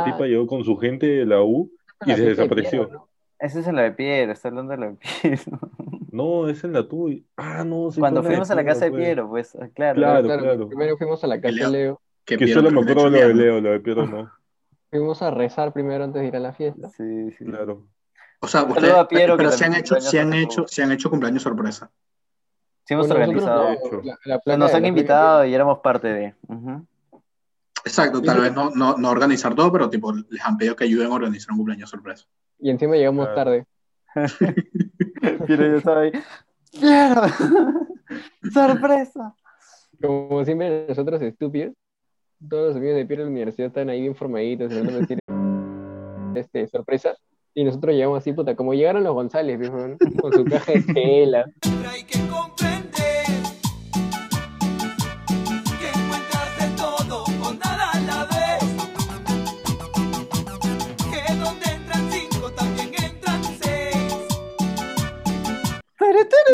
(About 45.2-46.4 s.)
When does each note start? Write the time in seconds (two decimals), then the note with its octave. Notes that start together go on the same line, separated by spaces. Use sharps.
45.28 G1 G2 G3
46.17 G3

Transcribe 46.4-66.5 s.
este, sorpresa. Y nosotros llegamos así, puta, como llegaron los González, con su caja de tela. hay que comprender que encuentras de todo o nada a la vez. Que donde entran cinco también entran seis.